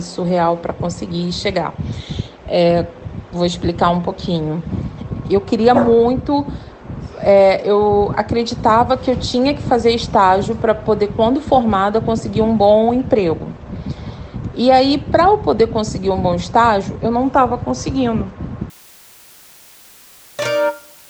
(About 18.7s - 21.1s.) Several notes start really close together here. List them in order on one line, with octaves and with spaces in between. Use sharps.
D5 D#4 A#4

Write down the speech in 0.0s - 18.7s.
surreal para conseguir chegar. É, vou explicar um pouquinho. Eu queria muito é, eu acreditava que eu tinha que fazer estágio para poder, quando formada, conseguir um bom emprego. E aí, para eu poder conseguir um bom estágio, eu não estava conseguindo,